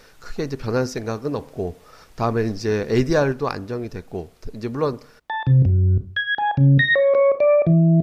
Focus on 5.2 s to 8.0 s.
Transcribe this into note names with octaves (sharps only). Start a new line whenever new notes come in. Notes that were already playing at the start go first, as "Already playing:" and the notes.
A5
C3
F#2
G#6
G#5
C#3
A#6
C#5
C#5
D5
E3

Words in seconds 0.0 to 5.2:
크게 이제 변할 생각은 없고, 다음에 이제 ADR도 안정이 됐고, 이제 물론